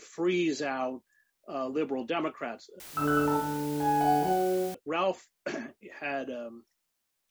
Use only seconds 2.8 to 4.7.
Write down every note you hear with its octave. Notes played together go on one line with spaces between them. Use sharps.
D3 E6
F#6
E6
A5
D3
G#5
F#5
F#3 F#5